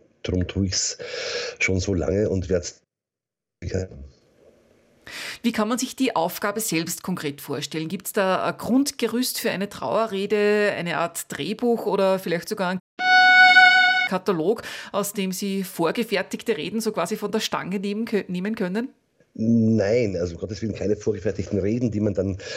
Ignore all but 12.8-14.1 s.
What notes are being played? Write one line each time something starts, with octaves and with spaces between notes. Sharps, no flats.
F#5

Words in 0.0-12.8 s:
Darum tue ich es schon so lange und werde es. Wie kann man sich die Aufgabe selbst konkret vorstellen? Gibt es da ein Grundgerüst für eine Trauerrede, eine Art Drehbuch oder vielleicht sogar einen